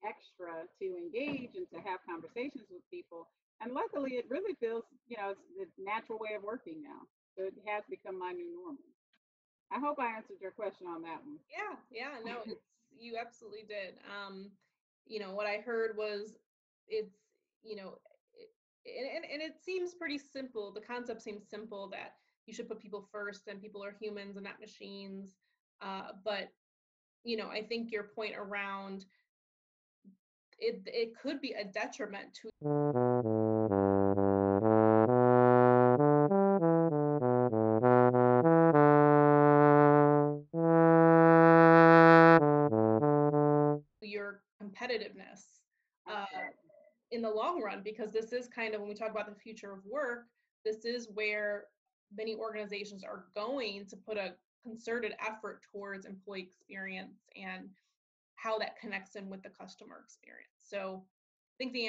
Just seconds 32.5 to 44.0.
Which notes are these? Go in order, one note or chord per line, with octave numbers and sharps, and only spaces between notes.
D3
B2
A2
G2
G2
A2
B2
D3
G3
E3
D3
B2
A2
B2
B2
E3
D3
E3
D3
A2
D3
D3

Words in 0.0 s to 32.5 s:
extra to engage and to have conversations with people. And luckily, it really feels, you know, it's the natural way of working now. So it has become my new normal. I hope I answered your question on that one. Yeah, yeah, no, it's you absolutely did. Um, you know, what I heard was it's, you know, it, and, and it seems pretty simple. The concept seems simple that you should put people first and people are humans and not machines. Uh, but you know, I think your point around it it could be a detriment to